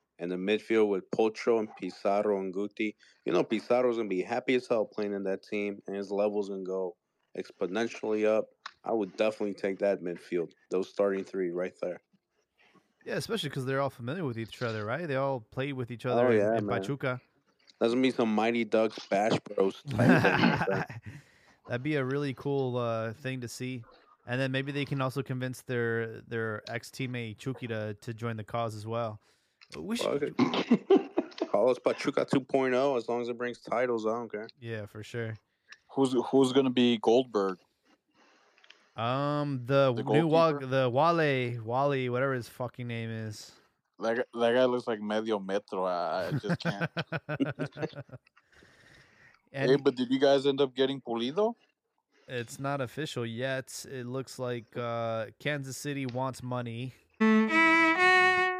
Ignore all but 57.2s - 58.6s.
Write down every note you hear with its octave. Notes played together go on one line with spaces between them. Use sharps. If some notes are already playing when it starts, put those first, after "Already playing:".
Already playing: A3
E4
F#4